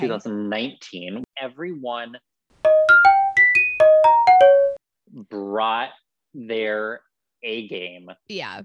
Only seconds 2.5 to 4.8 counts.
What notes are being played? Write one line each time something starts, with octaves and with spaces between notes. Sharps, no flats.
D#5
F6
G5
B6
D#7
D#5
A#5
F#5
C#5